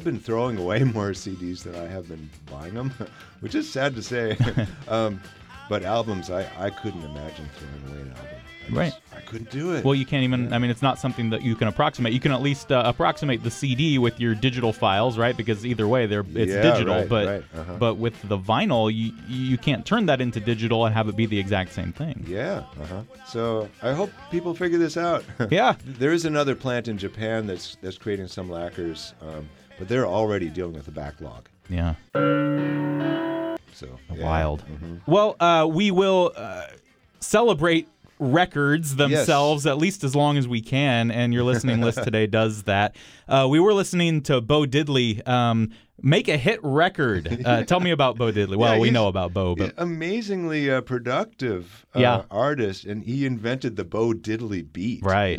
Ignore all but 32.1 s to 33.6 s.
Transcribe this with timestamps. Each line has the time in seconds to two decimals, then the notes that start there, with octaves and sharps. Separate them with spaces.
32.15 D3 B4 C#5
32.58 F#3
33.00 E4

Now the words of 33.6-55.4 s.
So yeah. Wild. Mhm. Well, uh, we will uh, celebrate records themselves at least as long as we can, and your listening list today does that. Uh, we were listening to Bo Diddley um, make a hit record. Uh, tell me about Bo Diddley. Well, Yeah, we know about Bo, but amazingly uh, productive uh, Yeah. artist, and he invented the Bo Diddley beat. Right.